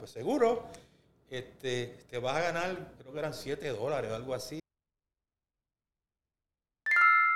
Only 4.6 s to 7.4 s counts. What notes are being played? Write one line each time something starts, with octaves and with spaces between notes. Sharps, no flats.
A6
C7
F6
E6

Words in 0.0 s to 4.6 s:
Pues seguro. Este, te vas a ganar, creo que eran 7 dólares o algo así.